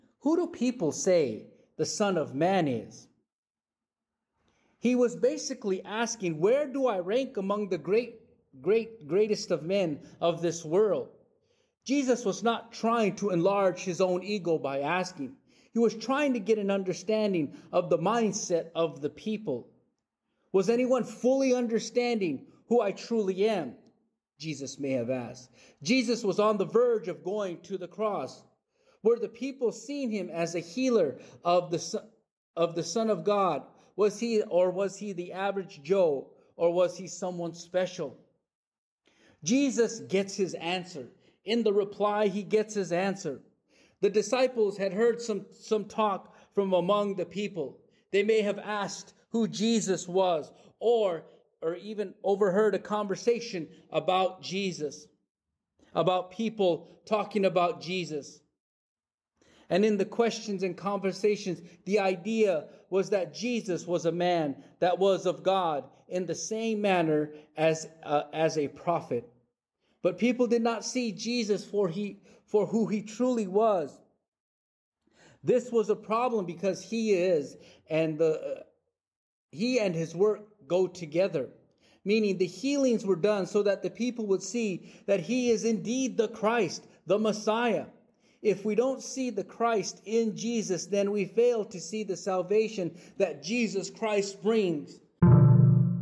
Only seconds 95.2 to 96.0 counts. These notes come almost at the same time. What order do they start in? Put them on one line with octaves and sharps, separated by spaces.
F3 B2 D3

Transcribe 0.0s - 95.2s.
who do people say the Son of Man is? He was basically asking, where do I rank among the great great, greatest of men of this world. Jesus was not trying to enlarge his own ego by asking. He was trying to get an understanding of the mindset of the people. Was anyone fully understanding who I truly am? Jesus may have asked. Jesus was on the verge of going to the cross. Were the people seeing him as a healer of the, of the Son of God? Was he, or was he the average Joe? Or was he someone special? Jesus gets his answer. In the reply, he gets his answer. The disciples had heard some, some talk from among the people. They may have asked who Jesus was or, or even overheard a conversation about Jesus, about people talking about Jesus. And in the questions and conversations, the idea was that Jesus was a man that was of God in the same manner as, uh, as a prophet. But people did not see Jesus for, he, for who he truly was. This was a problem because he is, and the, uh, he and his work go together. Meaning the healings were done so that the people would see that he is indeed the Christ, the Messiah. If we don't see the Christ in Jesus, then we fail to see the salvation that Jesus Christ brings.